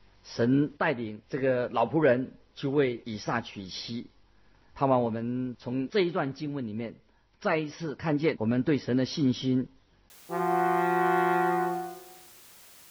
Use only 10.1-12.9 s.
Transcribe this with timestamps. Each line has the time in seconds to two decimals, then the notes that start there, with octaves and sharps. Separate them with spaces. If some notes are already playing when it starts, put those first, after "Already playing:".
10.32 F3 F#4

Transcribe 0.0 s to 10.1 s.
神带领这个老仆人去为以撒娶妻。盼望我们从这一段经文里面再一次看见我们对神的信心，